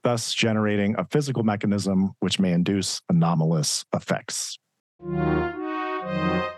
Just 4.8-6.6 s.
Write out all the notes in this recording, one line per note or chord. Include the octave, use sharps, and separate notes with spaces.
D#2 D#3 F#3 F4
D#4 F#4
F2 D#3 F#3 C5 D#5